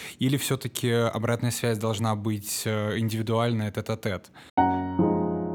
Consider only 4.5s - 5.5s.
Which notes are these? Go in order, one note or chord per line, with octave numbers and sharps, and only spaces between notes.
F#2 F#5 A#5
F3 G#3 D#4